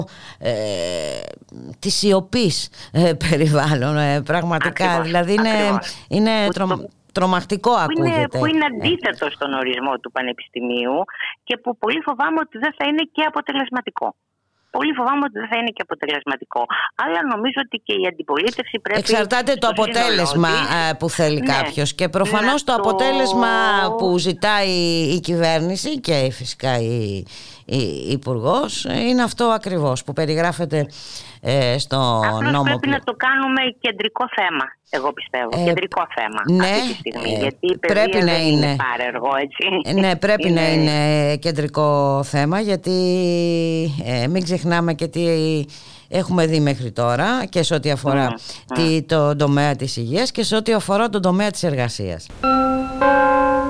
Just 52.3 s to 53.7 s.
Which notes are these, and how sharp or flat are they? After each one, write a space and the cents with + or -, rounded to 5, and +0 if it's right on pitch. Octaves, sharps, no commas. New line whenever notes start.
C4 +0 E6 +35
C#4 +10 C5 +0